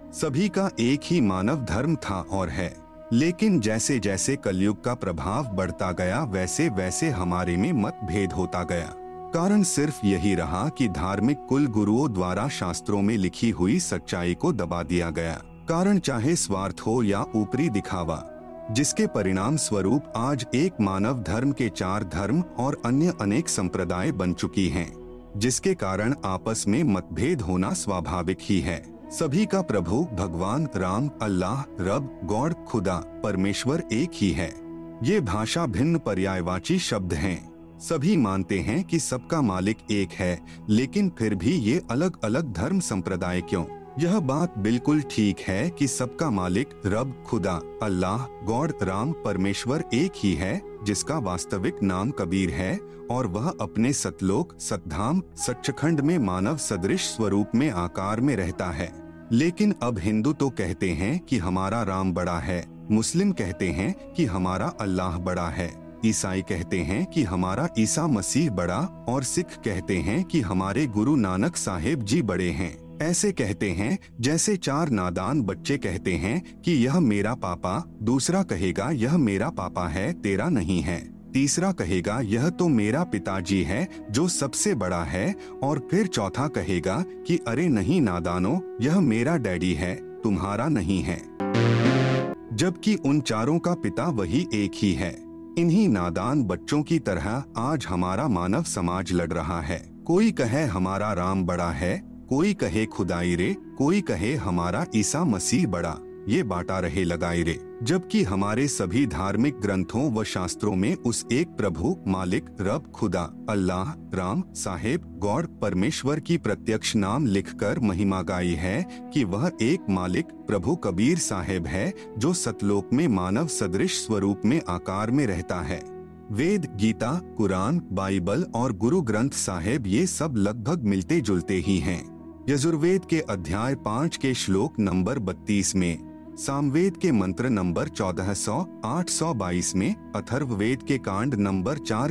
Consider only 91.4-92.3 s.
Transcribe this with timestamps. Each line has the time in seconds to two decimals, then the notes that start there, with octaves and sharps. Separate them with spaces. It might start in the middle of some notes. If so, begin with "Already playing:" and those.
Already playing: G2 G3 C4
91.54 A#2
91.84 C3 F3 G#3 C#4 F4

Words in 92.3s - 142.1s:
जबकि उन चारों का पिता वही एक ही है। इन्हीं नादान बच्चों की तरह आज हमारा मानव समाज लड़ रहा है। कोई कहे हमारा राम बड़ा है, कोई कहे खुदाई रे, कोई कहे हमारा ईसा मसीह बड़ा। ये बाटा रहे लगाई रे, जबकि हमारे सभी धार्मिक ग्रंथों व शास्त्रों में उस एक प्रभु, मालिक, रब, खुदा, अल्लाह, राम, साहेब, गौड़, परमेश्वर की प्रत्यक्ष नाम लिखकर महिमा गाई है कि वह एक मालिक, प्रभु कबीर साहेब है, जो सतलोक में मानव सदृश स्वरूप में आकार में रहता है। वेद, गीता, कुरान, बाइबल और गुरु ग्रंथ साहेब ये सब लगभग मिलते जुलते ही हैं। यजुर्वेद के अध्याय पाँच के श्लोक नंबर बत्तीस में सामवेद के मंत्र नंबर चौदह सौ, आठ सौ बाईस में, अथर्ववेद के कांड नंबर चार